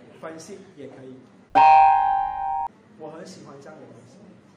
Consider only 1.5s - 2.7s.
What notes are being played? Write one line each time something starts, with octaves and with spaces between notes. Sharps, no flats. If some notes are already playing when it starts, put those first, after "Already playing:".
G5 G#5 A#5 C6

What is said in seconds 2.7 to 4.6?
我很喜欢这样的东西，